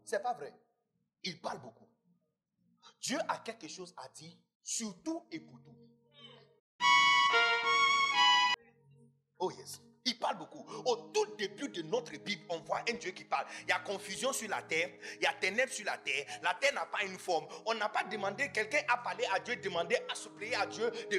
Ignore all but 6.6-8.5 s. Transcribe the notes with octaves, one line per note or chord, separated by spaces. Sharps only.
B5 C#6
A#4 F5
C#6
G#5 B5